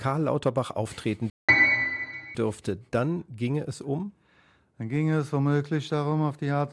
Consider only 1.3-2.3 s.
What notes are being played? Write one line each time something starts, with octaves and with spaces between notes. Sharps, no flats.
B6 C#7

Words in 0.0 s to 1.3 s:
Karl Lauterbach auftreten